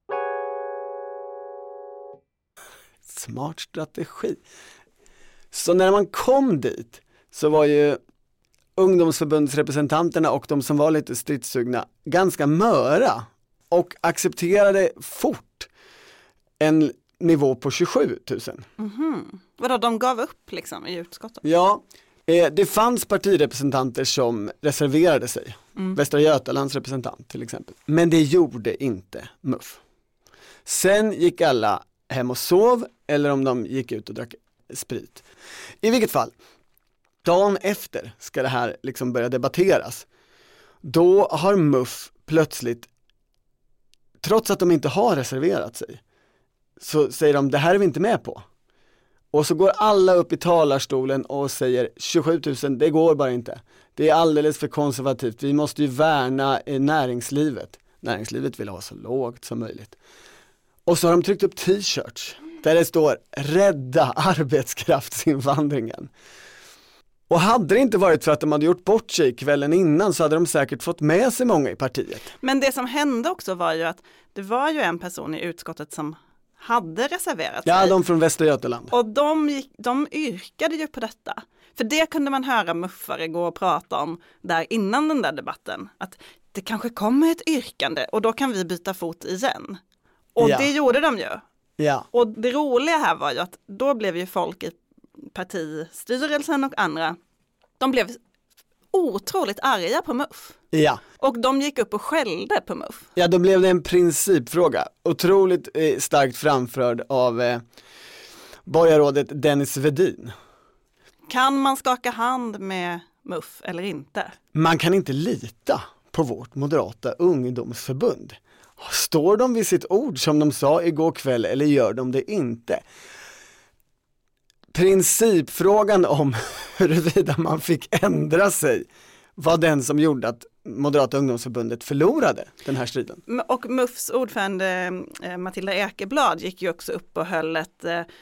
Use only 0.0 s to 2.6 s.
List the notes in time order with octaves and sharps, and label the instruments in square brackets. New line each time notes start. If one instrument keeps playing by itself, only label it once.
[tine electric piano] G4 G#4 B4 C#5 F#5 G#5